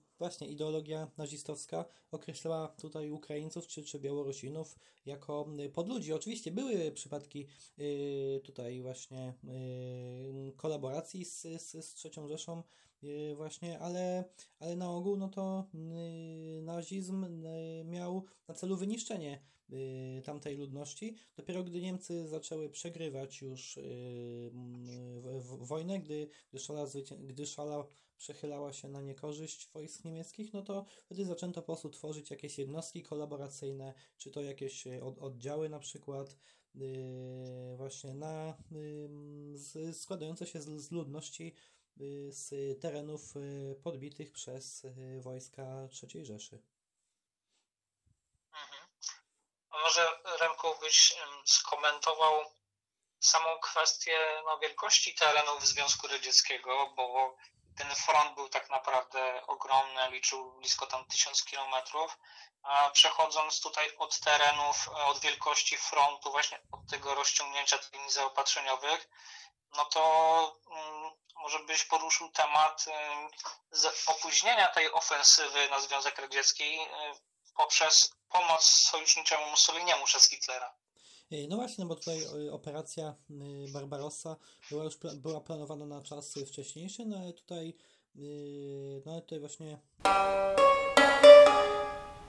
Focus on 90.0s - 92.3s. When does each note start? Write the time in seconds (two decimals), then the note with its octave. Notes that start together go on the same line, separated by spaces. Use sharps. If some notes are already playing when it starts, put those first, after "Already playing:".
90.05 G3
90.58 C#5
90.97 C#4
91.23 D5
91.46 G#4